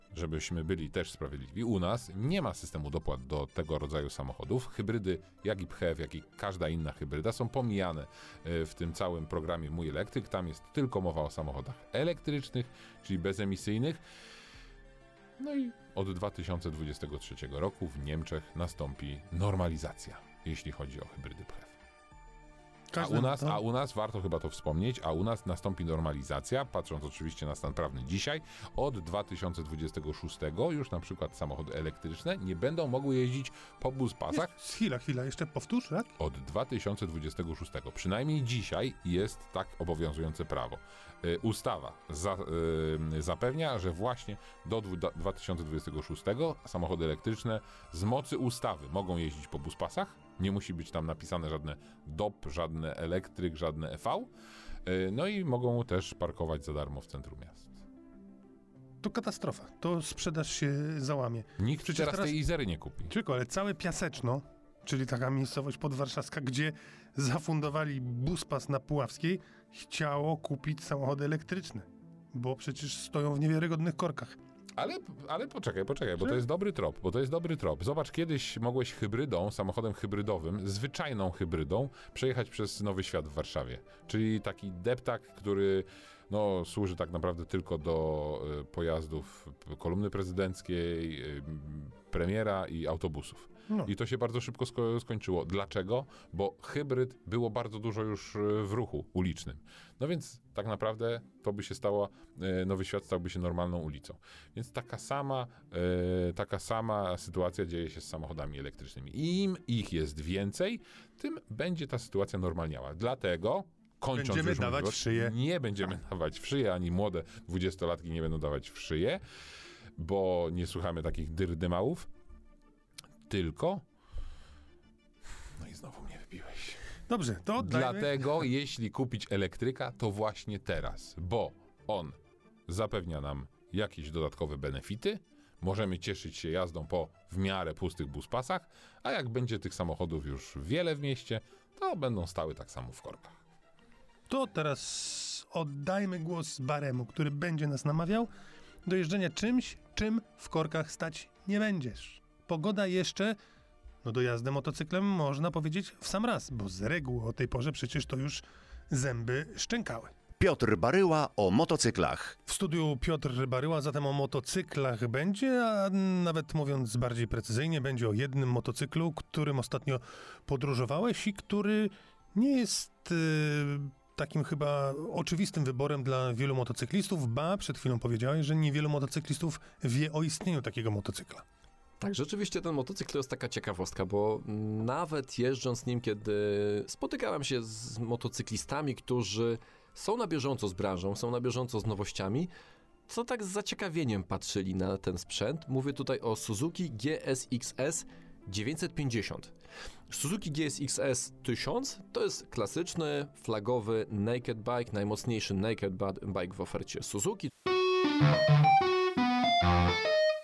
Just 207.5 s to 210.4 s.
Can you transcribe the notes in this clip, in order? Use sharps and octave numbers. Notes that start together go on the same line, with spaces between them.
F#4
D4
D2
D#5
D3
G5
F#4
B3
F5
F2
A4
D#5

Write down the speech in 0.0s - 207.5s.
żebyśmy byli też sprawiedliwi, u nas nie ma systemu dopłat do tego rodzaju samochodów. Hybrydy, jak i PHEV, jak i każda inna hybryda są pomijane e, w tym całym programie Mój Elektryk. Tam jest tylko mowa o samochodach elektrycznych, czyli bezemisyjnych. No i od 2023 roku w Niemczech nastąpi normalizacja, jeśli chodzi o hybrydy PHEV. A u, nas, to- a u nas, warto chyba to wspomnieć, a u nas nastąpi normalizacja, patrząc oczywiście na stan prawny dzisiaj, od 2026 już na przykład samochody elektryczne nie będą mogły jeździć po buspasach Jest, chwila, chwila, jeszcze powtórz, tak? od 2026. Przynajmniej dzisiaj jest tak obowiązujące prawo. Y, Ustawa za, y, zapewnia, że właśnie do 2026 samochody elektryczne z mocy ustawy mogą jeździć po buspasach. Nie musi być tam napisane żadne DOP, żadne elektryk, żadne EV. Y, No i mogą też parkować za darmo w centrum miast. To katastrofa. To sprzedaż się załamie. Nikt Przecież teraz teraz- tej Izery nie kupi. Tylko, ale całe Piaseczno, czyli taka miejscowość podwarszawska, gdzie zafundowali buspas na Puławskiej, chciało kupić samochody elektryczne. Bo przecież stoją w niewiarygodnych korkach. Ale, ale poczekaj, poczekaj, bo to jest dobry trop, bo to jest dobry trop. Zobacz, kiedyś mogłeś hybrydą, samochodem hybrydowym, zwyczajną hybrydą, przejechać przez Nowy Świat w Warszawie. Czyli taki deptak, który no, służy tak naprawdę tylko do y, pojazdów kolumny prezydenckiej, m, premiera i autobusów. No. I to się bardzo szybko sko- skończyło. Dlaczego? Bo hybryd było bardzo dużo już y, w ruchu ulicznym. No więc tak naprawdę to by się stało, y, Nowy Świat stałby się normalną ulicą. Więc taka sama, y, taka sama sytuacja dzieje się z samochodami elektrycznymi. Im ich jest więcej, tym będzie ta sytuacja normalniała. Dlatego kończąc Będziemy już dawać w szyję. Nie będziemy dawać w szyję, ani młode dwudziestolatki nie będą dawać w szyję, bo nie słuchamy takich dyrdymałów, tylko... No i znowu mnie wybiłeś. Dobrze, to oddajmy. Dlatego jeśli kupić elektryka, to właśnie teraz, bo on zapewnia nam jakieś dodatkowe benefity, możemy cieszyć się jazdą po w miarę pustych buspasach, a jak będzie tych samochodów już wiele w mieście, to będą stały tak samo w korkach. To teraz oddajmy głos Baremu, który będzie nas namawiał do jeżdżenia czymś, czym w korkach stać nie będziesz. Pogoda jeszcze, no do jazdy motocyklem można powiedzieć w sam raz, bo z reguły o tej porze przecież to już zęby szczękały. Piotr Baryła o motocyklach. W studiu Piotr Baryła zatem o motocyklach będzie, a nawet mówiąc bardziej precyzyjnie, będzie o jednym motocyklu, którym ostatnio podróżowałeś i który nie jest y, takim chyba oczywistym wyborem dla wielu motocyklistów, ba, przed chwilą powiedziałeś, że niewielu motocyklistów wie o istnieniu takiego motocykla. Tak, rzeczywiście ten motocykl to jest taka ciekawostka, bo nawet jeżdżąc nim, kiedy spotykałem się z motocyklistami, którzy są na bieżąco z branżą, są na bieżąco z nowościami, co tak z zaciekawieniem patrzyli na ten sprzęt. Mówię tutaj o Suzuki GSX-S 950. Suzuki GSX-S 1000 to jest klasyczny, flagowy naked bike, najmocniejszy naked bike w ofercie Suzuki,